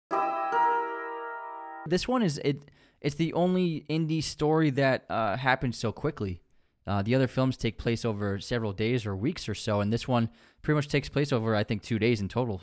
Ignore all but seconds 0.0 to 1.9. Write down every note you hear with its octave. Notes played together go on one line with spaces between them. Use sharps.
E4 G4 D#5 E6
A#4